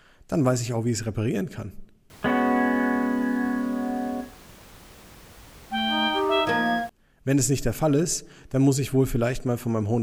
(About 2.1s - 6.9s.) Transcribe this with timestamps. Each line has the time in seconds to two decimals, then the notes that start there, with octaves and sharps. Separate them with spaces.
2.24 G#3 B3 C#4 F#4
5.71 A3 G5
5.87 D#4
6.14 G4
6.29 E5
6.47 F3 A#3 F5 G#6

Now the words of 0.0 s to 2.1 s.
dann weiß ich auch, wie ich es reparieren kann.